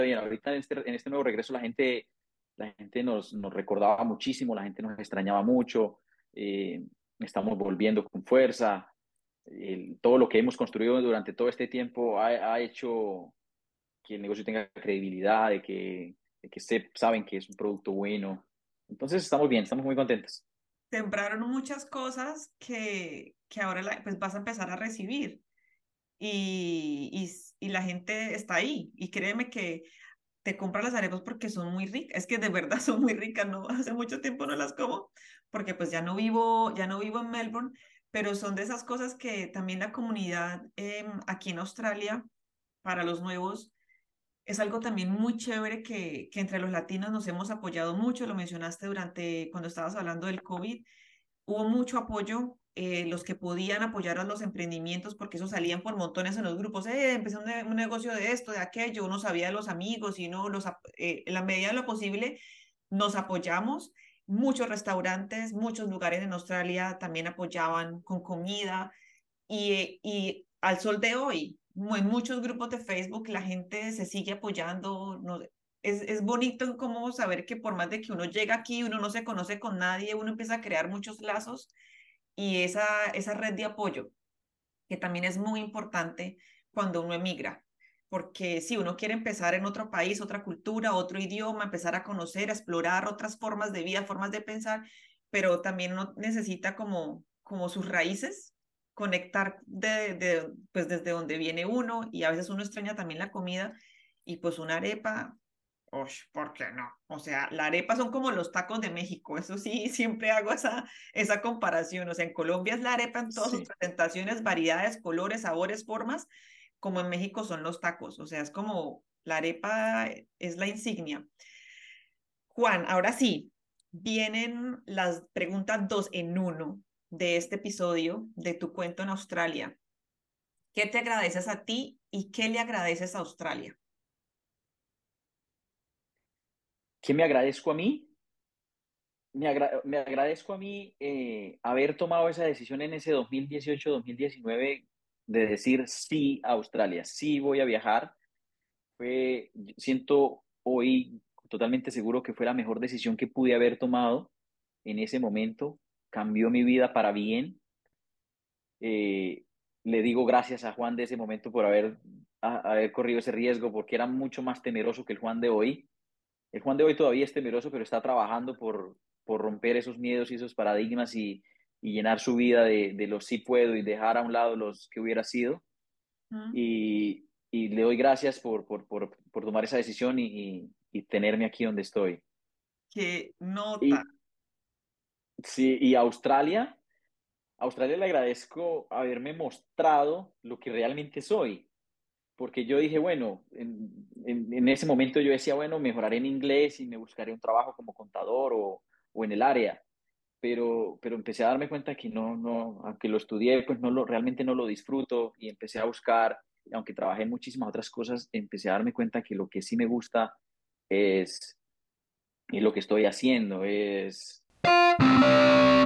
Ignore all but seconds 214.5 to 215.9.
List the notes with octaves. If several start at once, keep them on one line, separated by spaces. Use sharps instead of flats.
F4 F5
C#2 C4
C4 D5